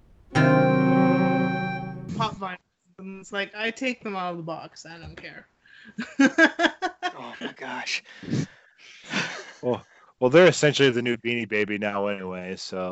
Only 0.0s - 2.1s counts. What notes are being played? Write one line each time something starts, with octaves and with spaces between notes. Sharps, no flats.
C3 D#3 F#3 C4 F4 G5